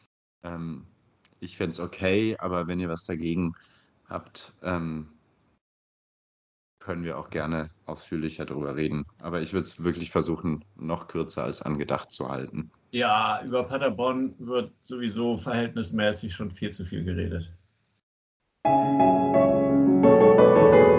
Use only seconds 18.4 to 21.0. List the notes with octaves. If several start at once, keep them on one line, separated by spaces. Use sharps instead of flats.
C#3 E5 G#5
C#3
F#3 E5 G#5
F#3
C#2 C#5 E5
C#3
C#3
F#3
B2 A4 C#5
G#3 A4 C#5
B2 B4 D5
E2 A4 C#5
B2 G#4 B4